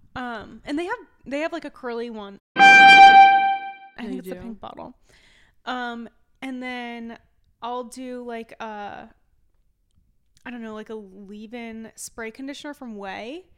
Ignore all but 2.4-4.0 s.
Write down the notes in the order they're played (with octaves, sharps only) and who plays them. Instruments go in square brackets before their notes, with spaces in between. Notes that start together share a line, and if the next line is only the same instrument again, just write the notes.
[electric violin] G5